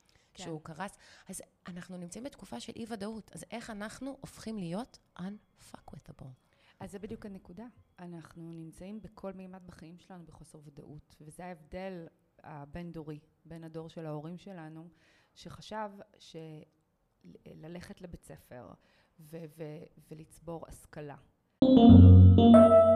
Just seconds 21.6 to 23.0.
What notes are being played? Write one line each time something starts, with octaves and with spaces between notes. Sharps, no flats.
C4
A#3
F#2
A#3
E5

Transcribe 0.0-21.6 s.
כן. שהוא קרס, אז אנחנו נמצאים בתקופה של אי-ודאות, אז איך אנחנו הופכים להיות unfuckwithable? אז זה בדיוק הנקודה. אנחנו נמצאים בכל מימד בחיים שלנו בחוסר ודאות, וזה ההבדל הבין-דורי בין הדור של ההורים שלנו, שחשב שללכת לבית ספר ו- ו- ולצבור השכלה